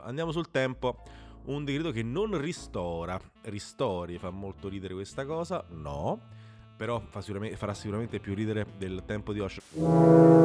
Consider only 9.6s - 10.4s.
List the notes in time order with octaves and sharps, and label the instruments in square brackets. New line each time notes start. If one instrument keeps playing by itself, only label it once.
[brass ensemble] D#2 C#3 E3